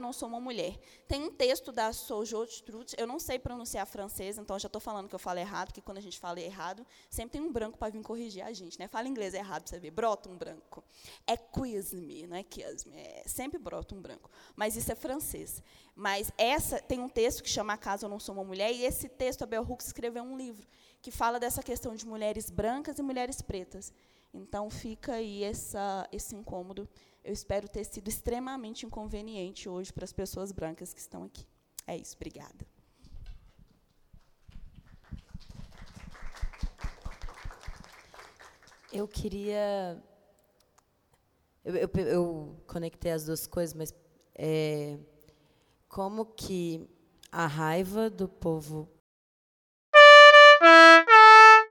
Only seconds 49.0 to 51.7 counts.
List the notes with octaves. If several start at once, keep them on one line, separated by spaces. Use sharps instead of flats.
D5
D5
E4
A4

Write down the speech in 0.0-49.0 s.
Não Sou Uma Mulher. Tem um texto da Sojourner Truth, eu não sei pronunciar francês, então já estou falando que eu falo errado, porque quando a gente fala errado, sempre tem um branco para vir corrigir a gente. Né? Fala inglês errado, para você ver, brota um branco. É quiz-me, não é kiss-me, é, sempre brota um branco. Mas isso é francês. Mas essa tem um texto que chama Acaso Eu Não Sou Uma Mulher, e esse texto, a Bell Hooks escreveu um livro que fala dessa questão de mulheres brancas e mulheres pretas. Então fica aí essa, esse incômodo. Eu espero ter sido extremamente inconveniente hoje para as pessoas brancas que estão aqui. É isso, obrigada. Eu queria. Eu, eu, eu, conectei as duas coisas, mas é, como que a raiva do povo